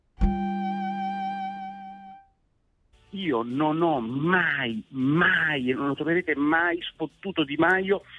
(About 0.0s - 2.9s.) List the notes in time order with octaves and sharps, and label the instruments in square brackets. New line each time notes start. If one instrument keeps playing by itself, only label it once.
[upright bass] G3 F4 [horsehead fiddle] G5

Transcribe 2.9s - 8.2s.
io non ho mai, mai, e non lo troverete mai spottuto Di Maio